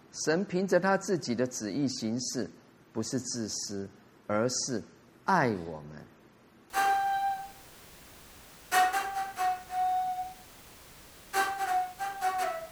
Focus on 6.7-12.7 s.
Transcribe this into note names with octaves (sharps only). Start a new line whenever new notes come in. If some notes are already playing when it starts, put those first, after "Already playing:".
G5
F#5
G5
G5
F#5
F#5
G5
G5
F#5
G5
F#5
F#5
E5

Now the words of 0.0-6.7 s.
神凭着他自己的旨意行事，不是自私，而是爱我们，